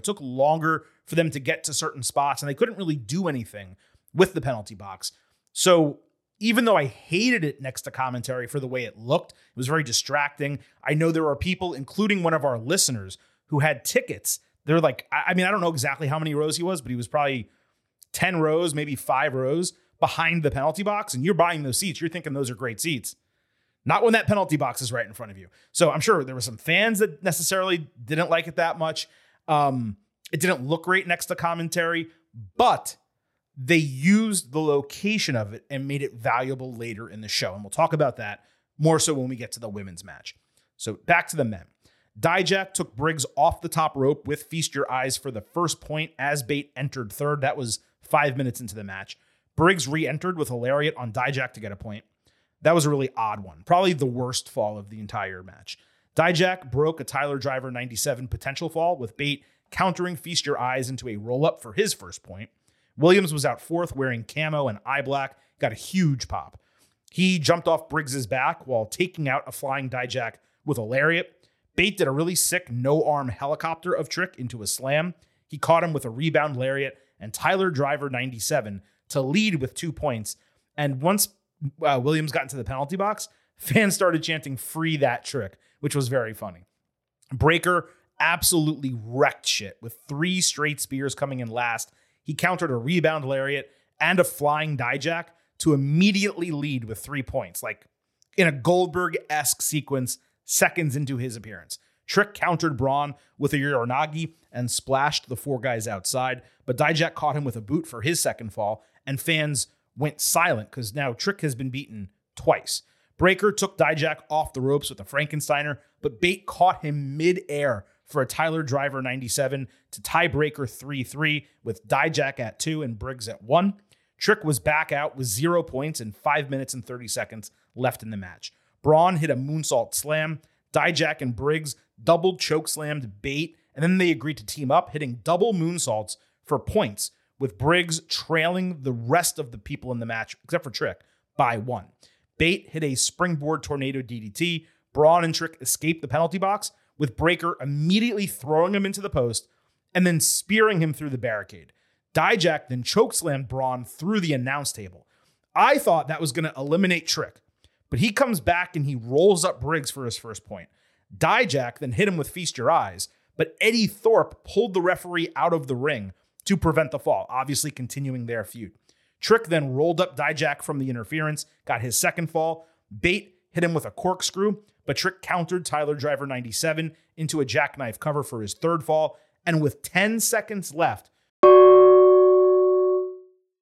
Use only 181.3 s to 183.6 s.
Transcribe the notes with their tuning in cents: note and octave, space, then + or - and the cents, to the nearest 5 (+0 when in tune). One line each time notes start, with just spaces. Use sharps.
F#4 +0 D5 +0 C#6 +0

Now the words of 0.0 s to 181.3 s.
It took longer for them to get to certain spots, and they couldn't really do anything with the penalty box. So even though I hated it next to commentary for the way it looked, it was very distracting. I know there are people, including one of our listeners, who had tickets. They're like, I mean, I don't know exactly how many rows he was, but he was probably 10 rows, maybe five rows behind the penalty box. And you're buying those seats. You're thinking those are great seats. Not when that penalty box is right in front of you. So I'm sure there were some fans that necessarily didn't like it that much. Um, it didn't look great next to commentary, but they used the location of it and made it valuable later in the show. And we'll talk about that more so when we get to the women's match. So back to the men. Dijak took Briggs off the top rope with Feast Your Eyes for the first point as Bate entered third. That was five minutes into the match. Briggs re entered with a lariat on Dijak to get a point. That was a really odd one, probably the worst fall of the entire match. Dijak broke a Tyler Driver 97 potential fall with Bate countering Feast Your Eyes into a roll up for his first point. Williams was out fourth wearing camo and eye black, got a huge pop. He jumped off Briggs's back while taking out a flying Dijak with a lariat. Bate did a really sick no arm helicopter of Trick into a slam. He caught him with a rebound lariat and Tyler Driver 97 to lead with two points. And once uh, Williams got into the penalty box, fans started chanting free that trick, which was very funny. Breakker absolutely wrecked shit with three straight spears coming in last he countered a rebound lariat and a flying Dijak to immediately lead with three points, like in a Goldberg esque sequence seconds into his appearance. Trick countered Bron with a Uranage and splashed the four guys outside, but Dijak caught him with a boot for his second fall, and fans went silent because now Trick has been beaten twice. Breakker took Dijak off the ropes with a Frankensteiner, but Bate caught him mid-air for a Tyler Driver 97 to tie Breakker 3 3 with Dijak at 2 and Briggs at 1. Trick was back out with zero points and 5 minutes and 30 seconds left in the match. Bron hit a moonsault slam. Dijak and Briggs double choke slammed Bate, and then they agreed to team up, hitting double moonsaults for points, with Briggs trailing the rest of the people in the match, except for Trick, by one. Bate hit a springboard tornado DDT. Bron and Trick escaped the penalty box, with Breakker immediately throwing him into the post and then spearing him through the barricade. Dijak then chokeslammed Bron through the announce table. I thought that was going to eliminate Trick, but he comes back and he rolls up Briggs for his first point. Dijak then hit him with Feast Your Eyes, but Eddy Thorpe pulled the referee out of the ring to prevent the fall, obviously continuing their feud. Trick then rolled up Dijak from the interference, got his second fall. Bate hit him with a corkscrew, but Trick countered Tyler Driver 97 into a jackknife cover for his third fall. And with 10 seconds left,